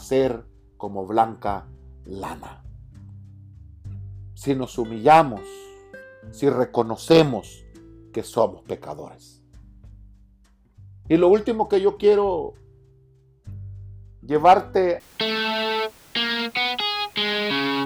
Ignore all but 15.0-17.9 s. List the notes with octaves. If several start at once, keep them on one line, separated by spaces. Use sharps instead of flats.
A3
A#3
B3
G#4
G#3
C#3